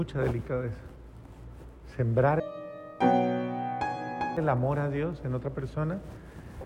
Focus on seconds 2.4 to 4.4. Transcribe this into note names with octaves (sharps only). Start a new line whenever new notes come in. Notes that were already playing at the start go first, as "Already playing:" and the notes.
Already playing: D5 D#5
B2 F#3 B3 G5
G#5
G#5